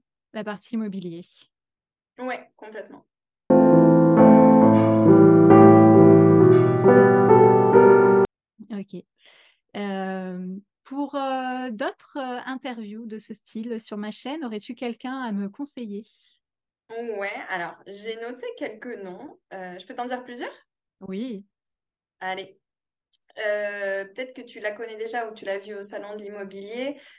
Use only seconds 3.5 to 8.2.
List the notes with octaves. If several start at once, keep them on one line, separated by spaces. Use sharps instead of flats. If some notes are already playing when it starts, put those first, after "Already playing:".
Already playing: E3 A3 C4 F4
E3
A3 C4
A2
E3 G3
A2 G4
E3 G3
B2
G3 B3
B2 A4
G3 B3 A#4